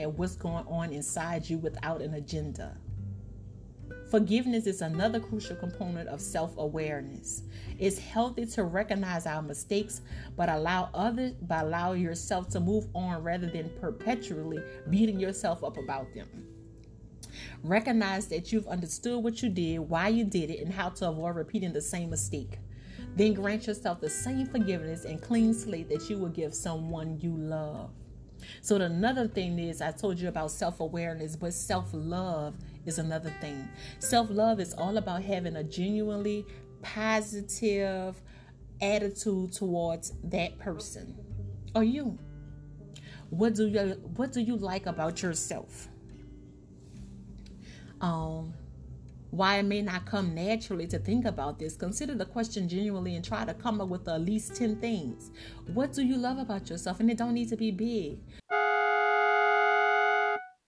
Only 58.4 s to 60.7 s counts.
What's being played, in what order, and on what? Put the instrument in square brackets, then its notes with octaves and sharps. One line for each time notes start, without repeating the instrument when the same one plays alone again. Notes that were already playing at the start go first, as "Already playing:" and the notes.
[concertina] G#4 F5 [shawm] F#5